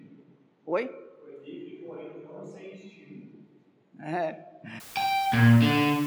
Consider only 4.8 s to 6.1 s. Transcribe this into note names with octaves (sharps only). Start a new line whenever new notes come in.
G5
A#2
D3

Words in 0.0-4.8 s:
Oi? Não É.